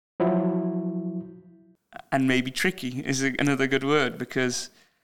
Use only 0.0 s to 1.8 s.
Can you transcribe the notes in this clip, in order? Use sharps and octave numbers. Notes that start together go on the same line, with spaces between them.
F3 F#3 E4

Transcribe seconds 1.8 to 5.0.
and maybe tricky is another good word because